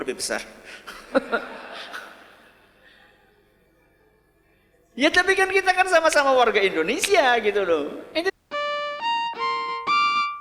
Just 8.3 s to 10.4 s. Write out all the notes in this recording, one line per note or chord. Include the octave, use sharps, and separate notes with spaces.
D5
A#5
A#4 C6
D6 F6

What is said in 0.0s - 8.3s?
lebih besar. Ya tapi kan kita kan sama-sama warga Indonesia gitu loh. Ini